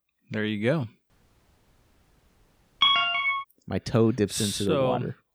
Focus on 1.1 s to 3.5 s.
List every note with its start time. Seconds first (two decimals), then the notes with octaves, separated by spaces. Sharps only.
2.82 C#6
2.96 F5
3.14 C#6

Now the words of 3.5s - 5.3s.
My toe dips into the water.